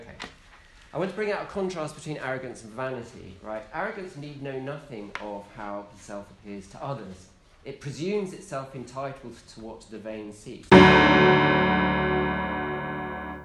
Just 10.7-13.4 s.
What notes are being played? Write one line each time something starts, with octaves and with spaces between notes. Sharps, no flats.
G#1 D2 F#3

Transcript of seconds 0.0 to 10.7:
Okay. I want to bring out a contrast between arrogance and vanity, right? Arrogance need know nothing of how the self appears to others. It presumes itself entitled to what the vain seeks.